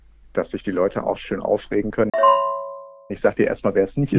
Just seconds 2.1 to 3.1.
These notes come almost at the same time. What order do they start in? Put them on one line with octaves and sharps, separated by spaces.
E5 C#5 C6 B5